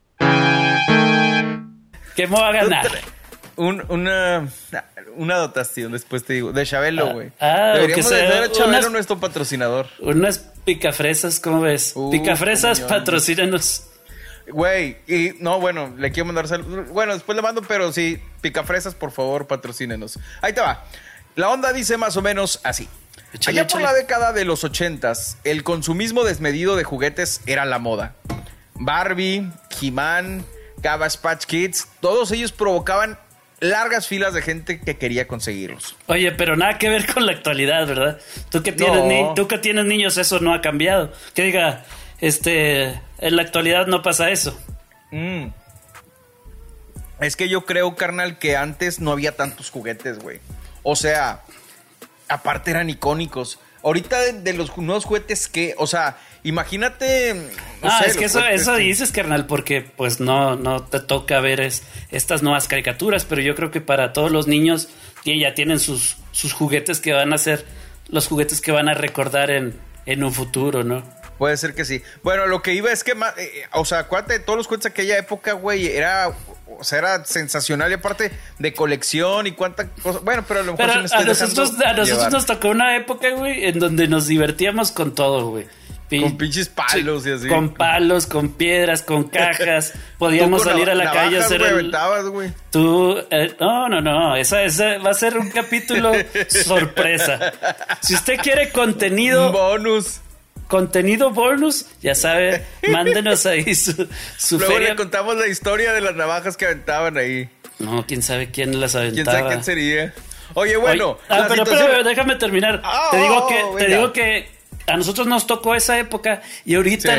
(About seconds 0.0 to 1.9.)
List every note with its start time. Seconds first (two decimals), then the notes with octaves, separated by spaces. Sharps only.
0.21 C#3 E3 G5 G#5
0.88 D#3 A3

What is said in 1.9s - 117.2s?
que me va a ganar. Un- una, una dotación, después te digo, de Chabelo, Ah, güey. ah, Deberíamos o que de tener a Chabelo unas- nuestro patrocinador. Unas picafresas, ¿cómo ves? Uh, picafresas, comunión. patrocínanos. Güey, y no, bueno, le quiero mandar saludos. Bueno, después le mando, pero sí, picafresas, por favor, patrocínenos. Ahí te va. La onda dice más o menos así. Échale, Allá por la década de los ochentas, el consumismo desmedido de juguetes era la moda. Barbie, He-Man, Cabbage Patch Kids, todos ellos provocaban largas filas de gente que quería conseguirlos. Oye, pero nada que ver con la actualidad, ¿verdad? Tú que tienes, No. ni- tú que tienes niños, eso no ha cambiado. Que diga, este, en la actualidad no pasa eso. Mm. Es que yo creo, carnal, que antes no había tantos juguetes, güey. O sea, aparte eran icónicos. Ahorita de, de los nuevos juguetes que, o sea, imagínate. no ah, sé, es que eso, eso que- dices, carnal, porque pues no, no te toca ver es- estas nuevas caricaturas, pero yo creo que para todos los niños ya tienen sus, sus juguetes que van a ser los juguetes que van a recordar en, en un futuro, ¿no? Puede ser que sí. Bueno, lo que iba es que, eh, o sea, acuérdate de todos los juguetes de aquella época, güey, era, o sea, era sensacional y aparte de colección y cuánta cosa. Bueno, pero a lo mejor Pero sí me estoy a nosotros, a nosotros llevar. nos tocó una época, güey, en donde nos divertíamos con todo, güey. Pin- Con pinches palos y así. Con palos, con piedras, con cajas. Podíamos salir a la navajas, calle a hacer el- aventabas, güey. Tú, eh, no, no, no, esa, esa va a ser un capítulo sorpresa. Si usted quiere contenido, bonus. Contenido bonus, ya sabe, mándenos ahí su, su Luego feria. le contamos la historia de las navajas que aventaban ahí. No, quién sabe quién las ¿Quién aventaba. sabe quién sería? Oye, bueno. Oye, ah, pero, situación- pero déjame terminar. Ah, te digo oh, que, te digo que a nosotros nos tocó esa época y ahorita Sí.